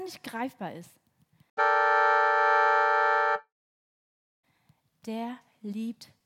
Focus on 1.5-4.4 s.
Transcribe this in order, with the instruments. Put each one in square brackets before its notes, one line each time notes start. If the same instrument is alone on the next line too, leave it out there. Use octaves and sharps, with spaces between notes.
[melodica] A4 A#4 D5 G5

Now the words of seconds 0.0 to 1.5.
nicht greifbar ist,